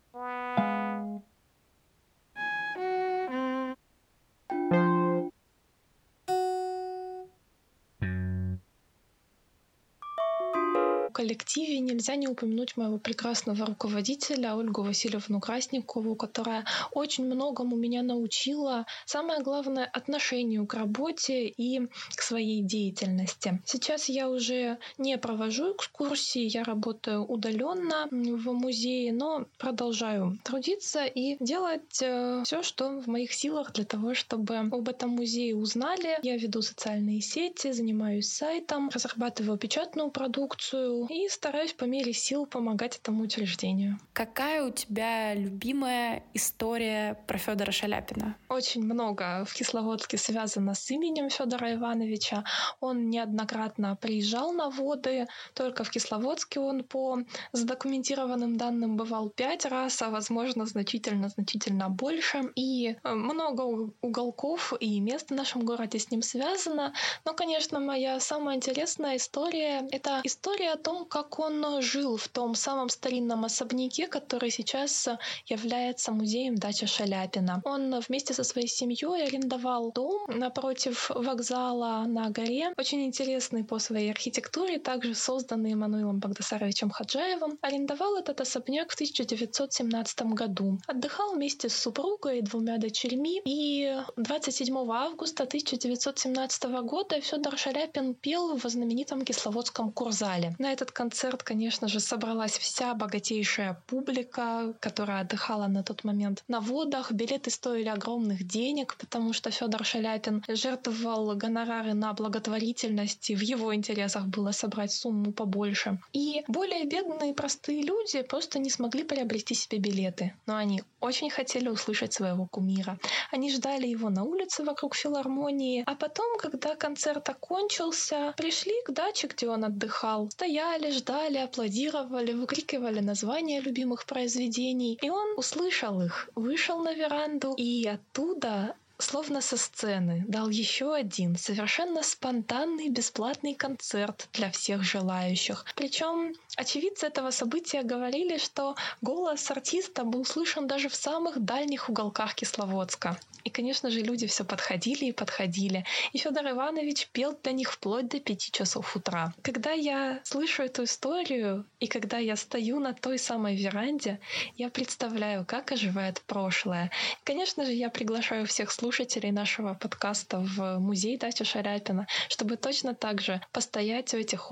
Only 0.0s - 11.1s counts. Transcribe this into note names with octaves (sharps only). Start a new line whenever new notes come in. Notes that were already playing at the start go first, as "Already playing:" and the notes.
B3
G#3 F5
G#5
F#4
C4
D4 F4 G5
F3 C5
F#4
F#2
D6
E5 C#6
F#4
D4 F4 C6 D#6
G#4 A#4 B4 C#5 F5 G#5